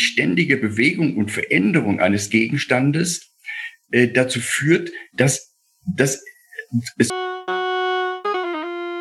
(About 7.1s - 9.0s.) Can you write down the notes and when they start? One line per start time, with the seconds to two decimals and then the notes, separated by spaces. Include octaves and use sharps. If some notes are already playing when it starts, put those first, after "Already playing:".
Already playing: F#4
7.48 F#4
8.25 G#4
8.34 F#4
8.44 F4
8.54 D#4
8.63 F4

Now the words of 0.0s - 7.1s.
ständige Bewegung und Veränderung eines Gegenstandes äh, dazu führt, dass, dass es